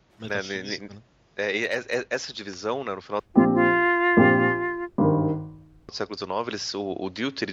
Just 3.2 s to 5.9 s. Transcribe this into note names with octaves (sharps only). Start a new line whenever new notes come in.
A#1 A#2 F3 C4 F4 G4
F4
A#1 A#2 F3 C4 G4
G#1 G2 D#3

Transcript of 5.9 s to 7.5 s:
do século XIX, eles, o, o ele